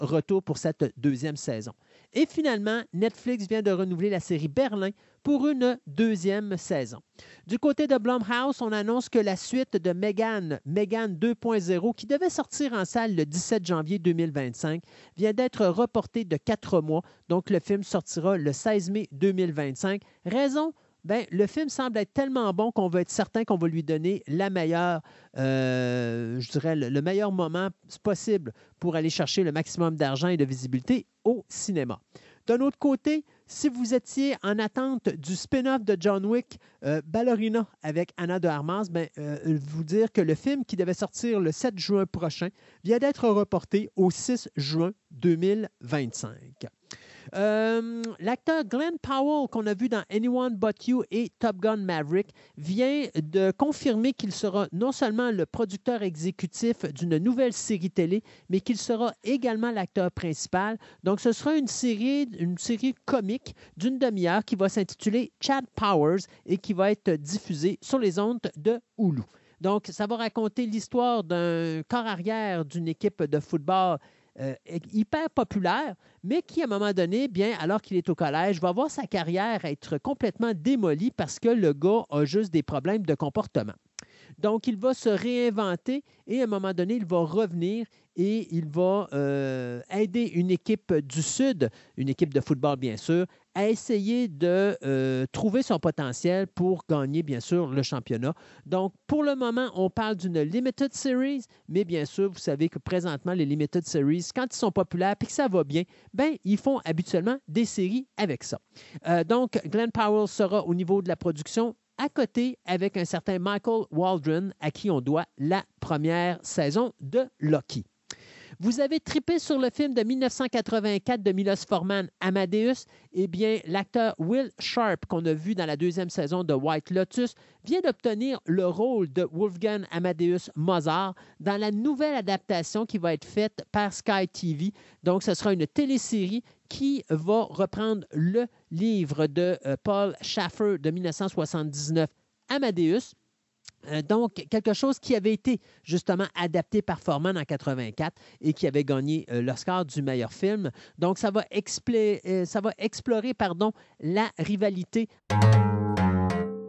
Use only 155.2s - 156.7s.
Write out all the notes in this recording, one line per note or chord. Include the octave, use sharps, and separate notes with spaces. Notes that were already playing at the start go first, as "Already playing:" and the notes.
G#2
A2
G#2
F#2
F2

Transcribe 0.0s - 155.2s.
retour pour cette deuxième saison. Et finalement, Netflix vient de renouveler la série Berlin pour une deuxième saison. Du côté de Blumhouse, on annonce que la suite de Megan, Megan 2.0, qui devait sortir en salle le 17 janvier 2025, vient d'être reportée de quatre mois. Donc, le film sortira le 16 mai 2025. Raison? Ben, le film semble être tellement bon qu'on veut être certain qu'on va lui donner la meilleure, euh, le, meilleur moment possible pour aller chercher le maximum d'argent et de visibilité au cinéma. D'un autre côté, si vous étiez en attente du spin-off de John Wick, euh, Ballerina avec Anna de Armas, ben, euh, vous dire que le film qui devait sortir le 7 juin prochain vient d'être reporté au 6 juin 2025. Euh, l'acteur Glenn Powell, qu'on a vu dans Anyone But You et Top Gun Maverick, vient de confirmer qu'il sera non seulement le producteur exécutif d'une nouvelle série télé, mais qu'il sera également l'acteur principal. Donc, ce sera une série, une série comique d'une demi-heure qui va s'intituler Chad Powers et qui va être diffusée sur les ondes de Hulu. Donc, ça va raconter l'histoire d'un corps arrière d'une équipe de football euh, hyper populaire, mais qui, à un moment donné, bien, alors qu'il est au collège, va voir sa carrière être complètement démolie parce que le gars a juste des problèmes de comportement. Donc, il va se réinventer et à un moment donné, il va revenir et il va euh, aider une équipe du Sud, une équipe de football bien sûr, à essayer de euh, trouver son potentiel pour gagner bien sûr le championnat. Donc pour le moment, on parle d'une limited series, mais bien sûr, vous savez que présentement les limited series, quand ils sont populaires et que ça va bien, ben ils font habituellement des séries avec ça. Euh, donc Glenn Powell sera au niveau de la production à côté avec un certain Michael Waldron à qui on doit la première saison de Loki. Vous avez tripé sur le film de 1984 de Milos Forman, Amadeus. Eh bien, l'acteur Will Sharp, qu'on a vu dans la deuxième saison de White Lotus, vient d'obtenir le rôle de Wolfgang Amadeus Mozart dans la nouvelle adaptation qui va être faite par Sky TV. Donc, ce sera une télésérie qui va reprendre le livre de euh, Paul Schaffer de 1979, Amadeus. Euh, donc, quelque chose qui avait été justement adapté par Forman en 84 et qui avait gagné euh, l'Oscar du meilleur film. Donc, ça va, ça va explorer pardon, la rivalité